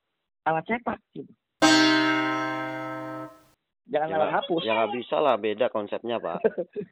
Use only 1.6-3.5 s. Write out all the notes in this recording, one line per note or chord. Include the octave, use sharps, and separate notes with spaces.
C3 C4 D#4